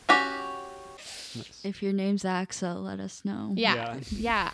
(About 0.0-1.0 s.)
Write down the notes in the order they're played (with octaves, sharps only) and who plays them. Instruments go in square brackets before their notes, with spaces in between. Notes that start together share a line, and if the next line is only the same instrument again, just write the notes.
[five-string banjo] C#4 F#4 G4